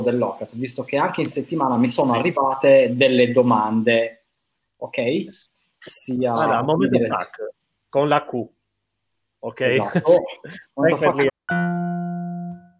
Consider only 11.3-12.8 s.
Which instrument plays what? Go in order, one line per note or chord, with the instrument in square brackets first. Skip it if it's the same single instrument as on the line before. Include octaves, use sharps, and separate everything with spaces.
[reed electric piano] F3 F5 F#6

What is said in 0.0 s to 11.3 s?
del Lockat, visto che anche in settimana mi sono arrivate delle domande, ok? Sia Allora, momento dire- tac, con la Q. Ok? Esatto.